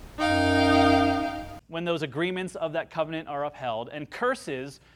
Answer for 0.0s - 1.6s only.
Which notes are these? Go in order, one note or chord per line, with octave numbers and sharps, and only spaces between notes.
F#2 D#4 F5 G5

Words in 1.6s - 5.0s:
when those agreements of that covenant are upheld and curses